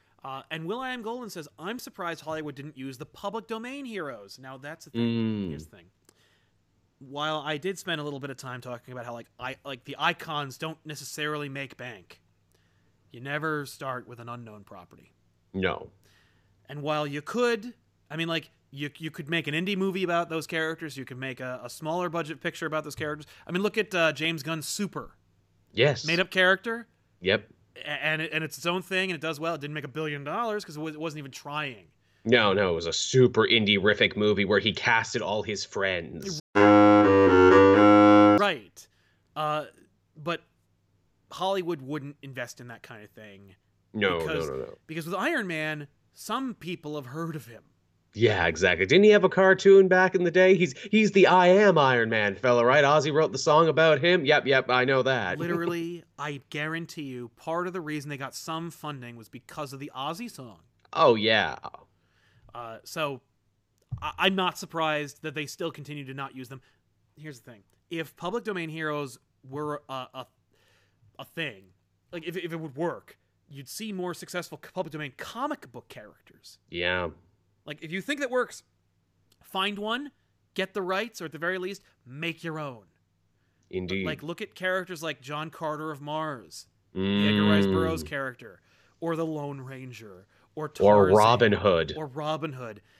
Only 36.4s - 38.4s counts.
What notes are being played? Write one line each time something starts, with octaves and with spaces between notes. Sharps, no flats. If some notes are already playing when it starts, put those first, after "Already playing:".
G#2
G2
F#2
G2
G#2